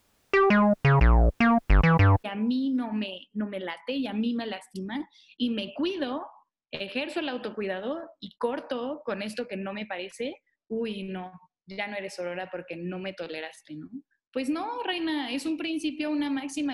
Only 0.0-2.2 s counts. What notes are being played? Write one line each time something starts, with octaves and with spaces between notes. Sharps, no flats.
G4
G#3
C#3
A#1
A#3
G1
E3
G2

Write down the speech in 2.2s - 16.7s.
a mí no me, no me late y a mí me lastima y me cuido, ejerzo el autocuidado y corto con esto que no me parece, uy, no, ya no eres aurora porque no me toleraste, ¿no? Pues no, reina, es un principio, una máxima